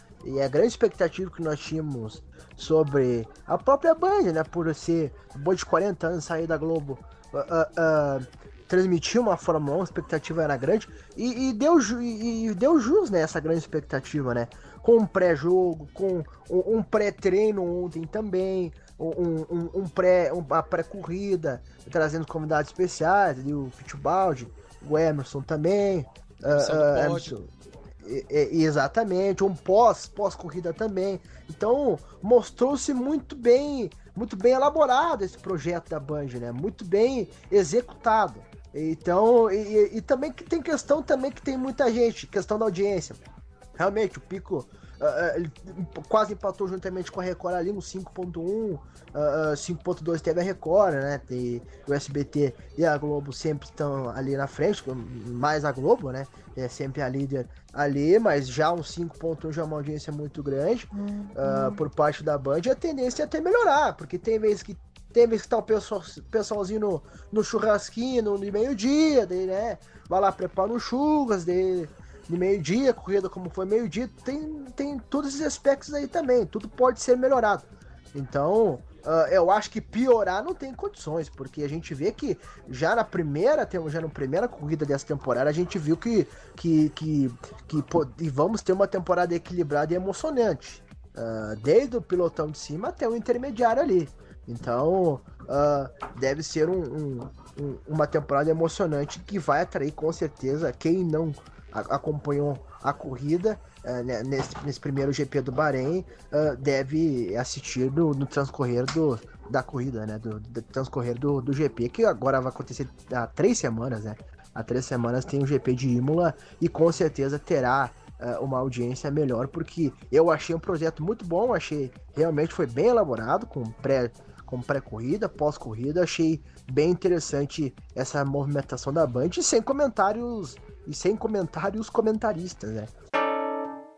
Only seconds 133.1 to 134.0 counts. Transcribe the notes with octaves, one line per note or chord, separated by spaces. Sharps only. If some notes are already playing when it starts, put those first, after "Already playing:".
C#4 D#4 A4 D5